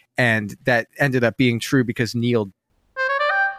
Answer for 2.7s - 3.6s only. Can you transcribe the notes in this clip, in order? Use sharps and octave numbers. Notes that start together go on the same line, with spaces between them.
C5
C#5
D5
G5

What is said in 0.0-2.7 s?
And that ended up being true because Neil